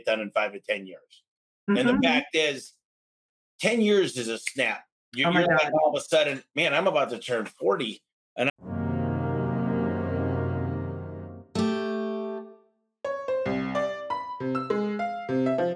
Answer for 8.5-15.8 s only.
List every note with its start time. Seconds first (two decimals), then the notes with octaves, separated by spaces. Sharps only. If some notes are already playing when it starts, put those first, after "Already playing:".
8.63 F#2 C3 D#3 A#3
11.55 A3 G4
13.04 C#5
13.28 C5
13.46 C2
13.75 D5
14.10 B5
14.40 C3
14.55 E6
14.70 G#3
14.99 F5
15.29 C3
15.46 E5
15.58 F3